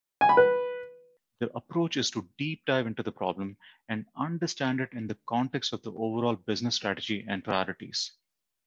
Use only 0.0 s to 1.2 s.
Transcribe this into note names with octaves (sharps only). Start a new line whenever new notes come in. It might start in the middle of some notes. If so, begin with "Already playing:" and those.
G#5
B5
B4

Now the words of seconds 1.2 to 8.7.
the approach is to deep dive into the problem and understand it in the context of the overall business strategy and priorities.